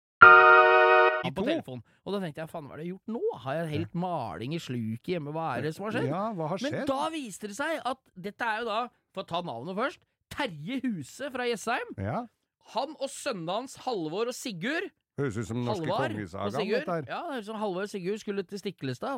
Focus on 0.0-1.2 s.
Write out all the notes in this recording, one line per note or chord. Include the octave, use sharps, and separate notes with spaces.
F#4 A#4 D#5 D#6 F6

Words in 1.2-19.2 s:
Han på telefonen. telefon. Og da tenkte jeg faen, hva er det jeg har gjort nå? Har jeg helt maling i sluket hjemme? Hva er det som har skjedd? Ja, hva har skjedd? Men da viste det seg at dette er jo da, for å ta navnet først, Terje Huse fra Jessheim. Ja, Han og sønnene hans Halvor og Sigurd Høres ut som den norske Halvard kongesagaen. Ja, det høres ut som og Sigurd skulle til Stiklestad.